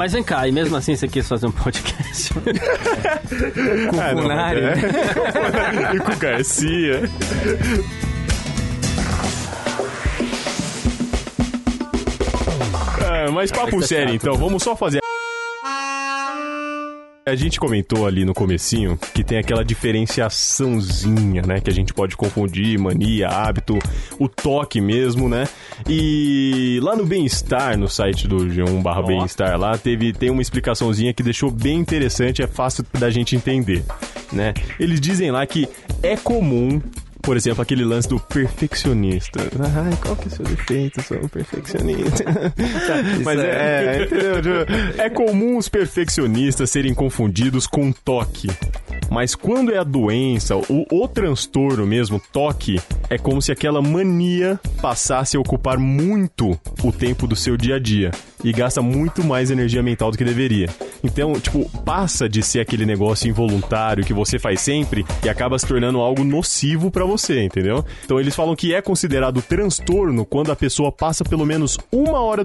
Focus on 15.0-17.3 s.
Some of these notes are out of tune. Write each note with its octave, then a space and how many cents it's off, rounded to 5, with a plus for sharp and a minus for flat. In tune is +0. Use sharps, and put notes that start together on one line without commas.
A#4 +0
C#4 -20
D4 +10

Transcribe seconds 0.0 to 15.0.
Mas vem cá, e mesmo assim você quis fazer um podcast? com Ah, não, Funari. mas é. e com o Garcia. É, mas papo Vai ser sério, então, vamos só fazer.